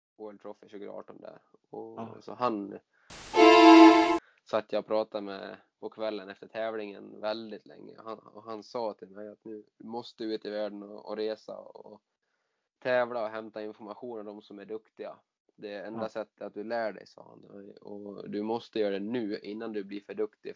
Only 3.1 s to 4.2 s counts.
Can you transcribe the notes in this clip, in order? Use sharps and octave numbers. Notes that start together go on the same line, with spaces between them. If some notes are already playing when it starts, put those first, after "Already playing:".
E4 F4 A4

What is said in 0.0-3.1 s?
World Trophy 2018 där. Och, Ja. Så han